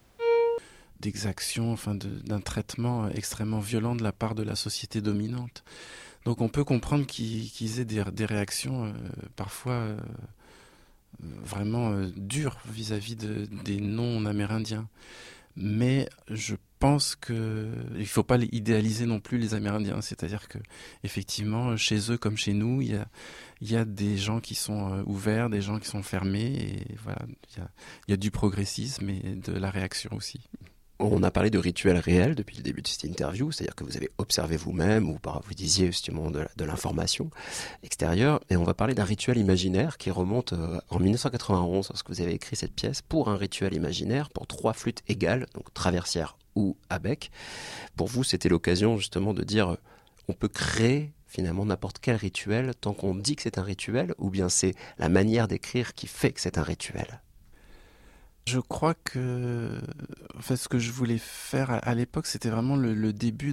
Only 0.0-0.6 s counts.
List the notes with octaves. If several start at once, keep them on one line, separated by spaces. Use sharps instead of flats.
A#4